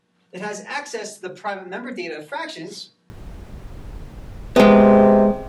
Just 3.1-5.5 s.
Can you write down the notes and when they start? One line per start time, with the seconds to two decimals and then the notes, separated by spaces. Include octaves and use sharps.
4.56 C3 G#3 B3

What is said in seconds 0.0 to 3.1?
that has access to the private member data of fractions,